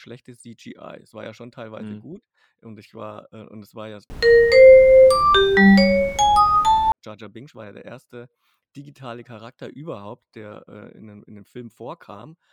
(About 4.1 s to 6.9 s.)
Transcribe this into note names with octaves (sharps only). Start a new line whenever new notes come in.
A#4
C5
D6
G4
G3
C#5
G#5
D#6
A5